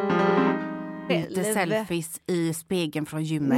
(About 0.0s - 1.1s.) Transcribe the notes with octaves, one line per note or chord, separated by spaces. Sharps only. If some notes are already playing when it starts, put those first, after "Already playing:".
Already playing: G3 G#3
F3
G3
G#3
C4
D#4